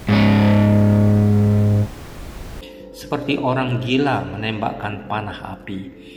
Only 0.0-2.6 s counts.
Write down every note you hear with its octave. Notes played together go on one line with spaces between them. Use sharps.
G#2 C#4